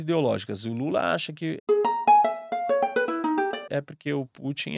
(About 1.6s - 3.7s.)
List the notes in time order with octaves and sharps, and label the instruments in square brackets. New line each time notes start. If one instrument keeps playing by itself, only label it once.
[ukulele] G#4
A#5
G#5
E5
F5
C#5
G5
B4
E4
D#4
G4
D5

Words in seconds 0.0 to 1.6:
ideológicas. O Lula acha que